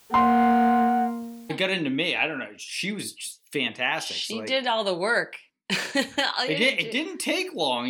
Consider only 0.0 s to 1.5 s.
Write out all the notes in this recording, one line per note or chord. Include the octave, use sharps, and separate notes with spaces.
A#3 F#5 C6